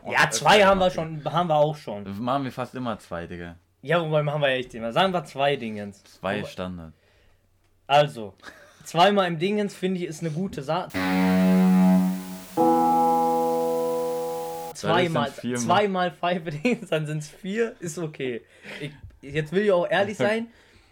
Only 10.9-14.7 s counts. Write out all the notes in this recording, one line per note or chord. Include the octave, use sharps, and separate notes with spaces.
F#2
E3 B3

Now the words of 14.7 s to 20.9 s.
Zweimal, zweimal Pfeife Dingens, dann sind es vier, ist okay. Ich, jetzt will ich auch ehrlich sein.